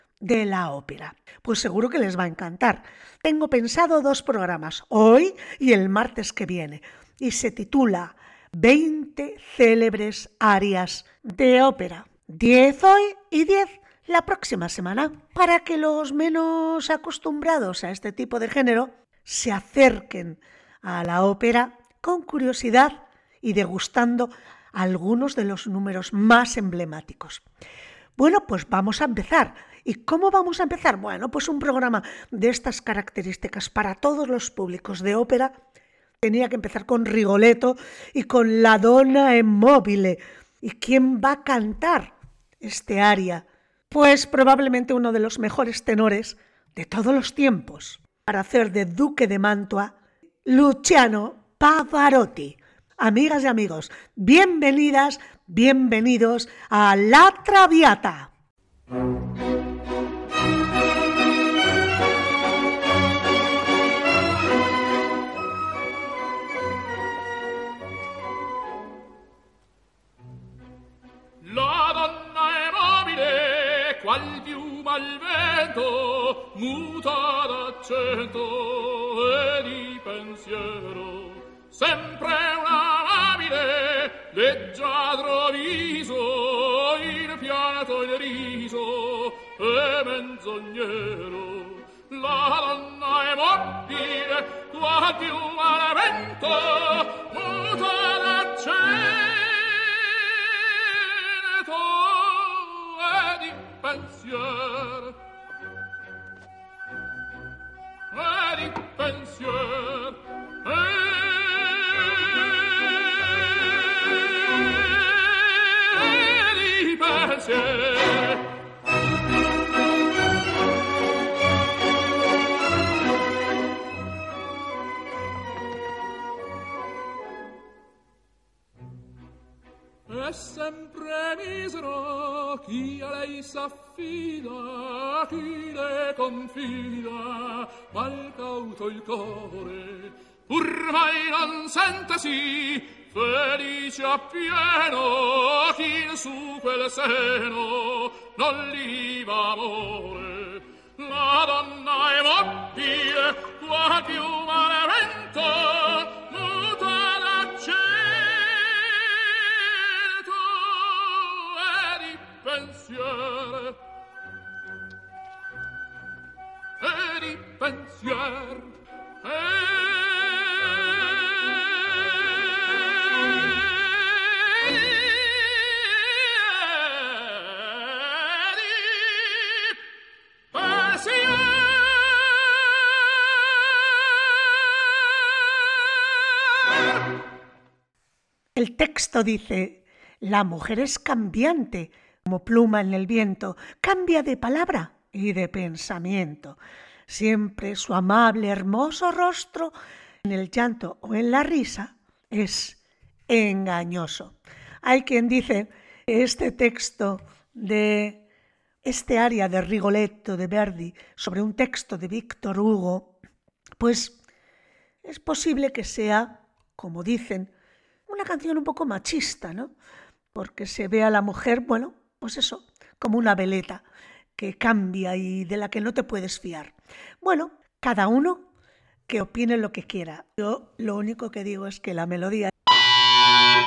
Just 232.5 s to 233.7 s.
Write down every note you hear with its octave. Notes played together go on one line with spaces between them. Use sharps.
F#4 B5